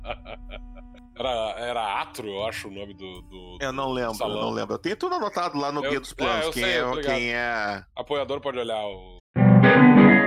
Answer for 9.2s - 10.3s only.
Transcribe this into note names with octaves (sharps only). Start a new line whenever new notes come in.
B2 F3 G3
C4 G4 G#4 A#4 B4 C#5
D3 B3
G3 B3 C#4 E4 G#4
C#5 D#5 F5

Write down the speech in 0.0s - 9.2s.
era, era Atro, eu acho, o nome do. do eu não lembro, salão. eu não lembro. Tem tudo anotado lá no eu, Guia dos Planos. É, quem, sei, é, quem é. Apoiador pode olhar o.